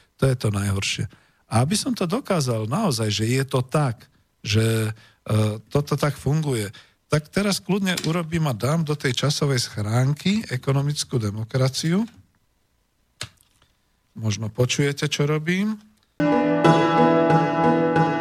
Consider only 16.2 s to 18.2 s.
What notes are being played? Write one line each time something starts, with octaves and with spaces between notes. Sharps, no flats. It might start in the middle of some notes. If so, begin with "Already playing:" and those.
Already playing: E3 D4
B3
E3 E4
B3
E3
B3
E3